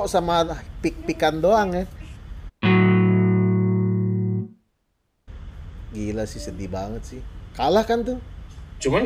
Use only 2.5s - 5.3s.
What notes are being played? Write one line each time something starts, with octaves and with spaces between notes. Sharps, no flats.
A2 F#3